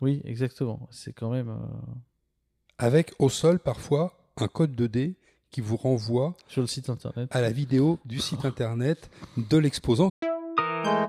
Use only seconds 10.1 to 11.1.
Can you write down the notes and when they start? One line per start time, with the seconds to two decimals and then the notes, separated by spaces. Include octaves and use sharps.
10.22 E4
10.58 E3 A#4 D#6
10.84 G#3 A3 G6